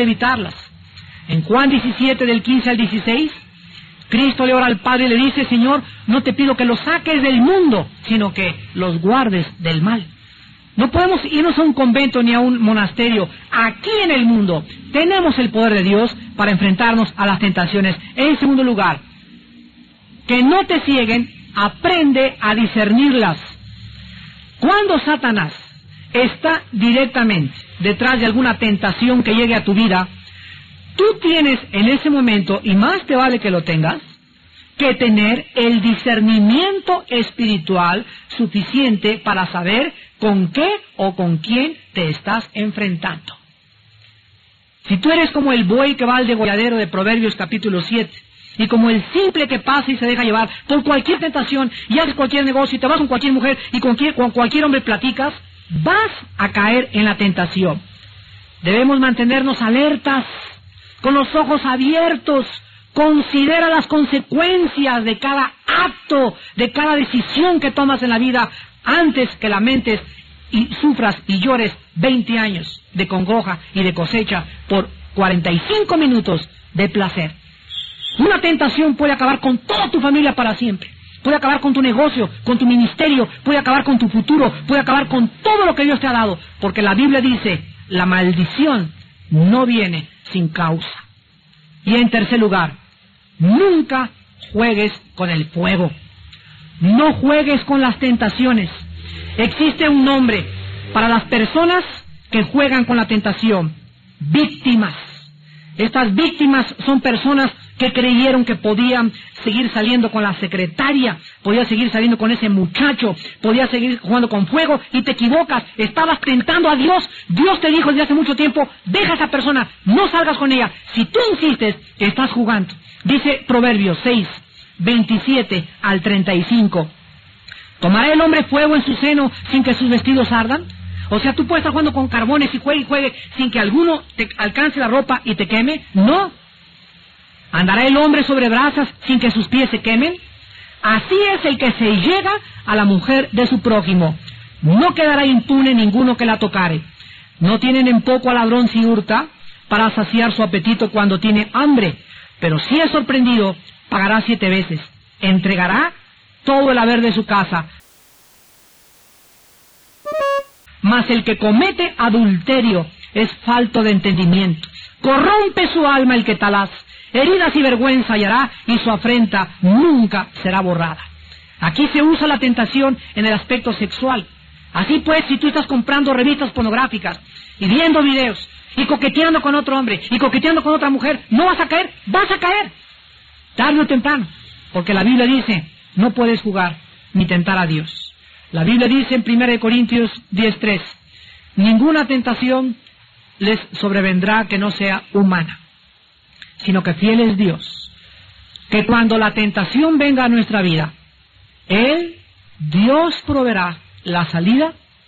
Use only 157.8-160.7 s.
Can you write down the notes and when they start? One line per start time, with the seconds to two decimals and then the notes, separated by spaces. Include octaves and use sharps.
160.06 D5
160.13 D#5
160.20 C#5